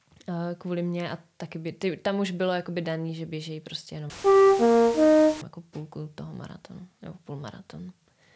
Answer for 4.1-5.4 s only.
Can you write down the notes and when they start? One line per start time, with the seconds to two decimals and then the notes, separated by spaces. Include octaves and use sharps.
4.26 G4
4.61 A#3
4.97 D#4